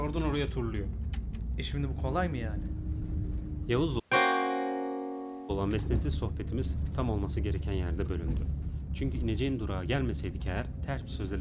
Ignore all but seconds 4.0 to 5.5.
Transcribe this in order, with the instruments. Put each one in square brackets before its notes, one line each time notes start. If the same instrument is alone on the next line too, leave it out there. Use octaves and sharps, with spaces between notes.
[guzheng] A#3 C#4 F#4 C5 G5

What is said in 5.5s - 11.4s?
olan mesnetsiz sohbetimiz tam olması gereken yerde bölündü. Çünkü ineceğim durağa gelmeseydik eğer ters bir sözle